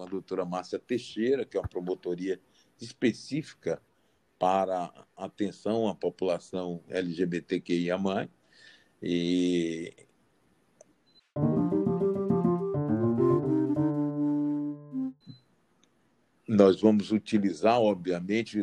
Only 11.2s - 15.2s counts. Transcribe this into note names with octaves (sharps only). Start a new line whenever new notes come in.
D3
D#3 A#3
G3
F3 D4
G3 D#4
F3 G4
G3 G4
G3 G4
F3 G4
F3 F4
G4
D3
A2 D#4
F4
A#2
C3 F4
D3
C3 D#4
D4
D3 D#4
D4
D4
C4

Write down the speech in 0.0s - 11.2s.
a doutora Márcia Teixeira, que é uma promotoria específica para atenção à população LGBTQIA+, e